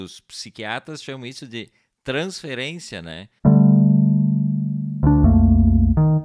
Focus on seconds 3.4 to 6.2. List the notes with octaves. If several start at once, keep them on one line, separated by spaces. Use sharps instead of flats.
D3 G3 A3
D2 D4
B1 F2 A3 A#3
D#3